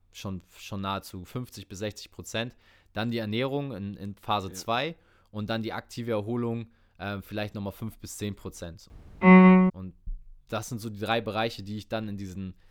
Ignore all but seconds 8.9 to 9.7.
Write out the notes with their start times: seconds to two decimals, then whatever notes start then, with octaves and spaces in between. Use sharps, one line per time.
9.23 F#3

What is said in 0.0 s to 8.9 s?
schon, schon nahezu 50 bis 60 Prozent. Dann die Ernährung in, in Phase 2 ja. und dann die aktive Erholung äh, vielleicht nochmal 5 bis 10 Prozent.